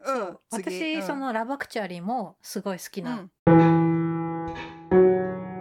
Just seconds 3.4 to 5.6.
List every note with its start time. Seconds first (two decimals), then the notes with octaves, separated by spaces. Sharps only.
3.47 E3
4.91 F#3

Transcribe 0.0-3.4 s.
うん。私、次。うんそのラブアクチュアリーもすごい好きうなん。